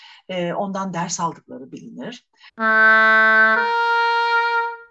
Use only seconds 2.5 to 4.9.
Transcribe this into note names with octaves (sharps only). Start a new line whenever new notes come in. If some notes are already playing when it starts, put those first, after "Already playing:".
A3
A#4